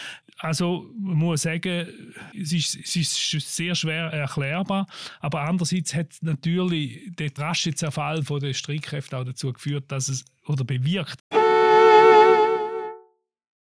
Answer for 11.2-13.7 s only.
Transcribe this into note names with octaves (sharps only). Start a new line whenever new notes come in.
F#4 A4